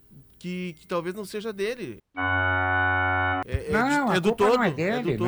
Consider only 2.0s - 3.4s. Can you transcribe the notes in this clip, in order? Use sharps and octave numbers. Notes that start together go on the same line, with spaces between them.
F#2 F#5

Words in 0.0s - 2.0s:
que, que talvez não seja dele.